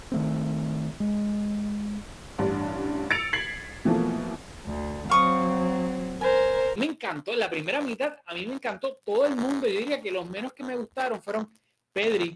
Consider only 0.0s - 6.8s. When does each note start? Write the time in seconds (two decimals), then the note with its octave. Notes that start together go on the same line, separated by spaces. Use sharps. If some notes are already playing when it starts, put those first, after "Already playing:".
0.12 D#3 A3 C4
1.00 G#3
2.38 A1 G2 D4
3.10 E6 A6 C#7 D7 F7
3.33 G#6 B6 C7 F#7
3.85 B2 E3 F3 A3 A#3
4.66 D2
5.10 F#3 C4 F5 C#6 D#6
6.21 A#4 C5 G#5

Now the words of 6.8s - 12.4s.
me encantó, en la primera mitad a mí me encantó todo el mundo. Yo diría que los menos que me gustaron fueron Pedri,